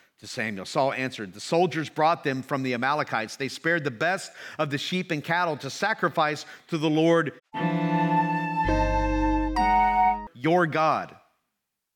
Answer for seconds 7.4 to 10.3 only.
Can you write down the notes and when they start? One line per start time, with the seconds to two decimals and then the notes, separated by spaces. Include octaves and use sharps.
7.55 E3 F3 D4 A5
8.65 G1 D#4 C5
9.56 G#3 F#5 A#5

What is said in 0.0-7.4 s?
to Samuel. Saul answered, The soldiers brought them from the Amalekites. They spared the best of the sheep and cattle to sacrifice to the Lord